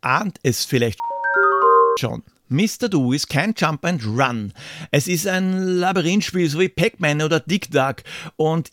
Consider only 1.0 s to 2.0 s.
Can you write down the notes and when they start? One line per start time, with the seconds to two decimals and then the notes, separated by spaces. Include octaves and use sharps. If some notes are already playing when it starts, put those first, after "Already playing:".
Already playing: A#5
1.10 C#5
1.24 G6
1.34 G4 F6
1.43 D#6
1.52 C#6
1.62 A#4 C6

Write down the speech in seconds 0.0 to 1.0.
ahnt es vielleicht